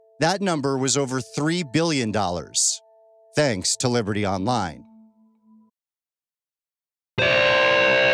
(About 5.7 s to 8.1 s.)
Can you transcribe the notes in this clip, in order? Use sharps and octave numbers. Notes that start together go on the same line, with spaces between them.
C5 D5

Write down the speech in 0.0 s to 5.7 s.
that number was over $3 billion, thanks to Liberty Online.